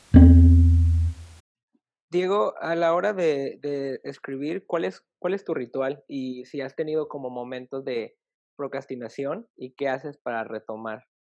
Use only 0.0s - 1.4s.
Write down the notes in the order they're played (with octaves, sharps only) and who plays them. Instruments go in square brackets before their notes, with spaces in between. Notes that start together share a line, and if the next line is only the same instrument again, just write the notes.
[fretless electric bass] E2 C4